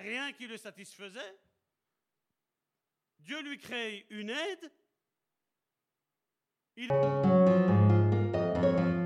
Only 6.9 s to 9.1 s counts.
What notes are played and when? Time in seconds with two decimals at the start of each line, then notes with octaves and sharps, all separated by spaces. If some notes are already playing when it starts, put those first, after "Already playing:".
Already playing: C#3 C#5
7.03 C#4
7.23 F#3
7.47 F3
7.68 G#2
7.89 F4
8.12 A#3
8.33 F2 D#5
8.55 F2
8.63 C#5
8.77 F3